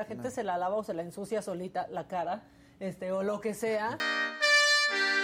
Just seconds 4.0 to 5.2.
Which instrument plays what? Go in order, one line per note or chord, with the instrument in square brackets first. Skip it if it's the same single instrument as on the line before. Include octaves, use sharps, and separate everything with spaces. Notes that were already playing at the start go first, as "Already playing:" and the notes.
Already playing: [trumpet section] A#3 D4 G4 D#5
D5
A#3 D4 G4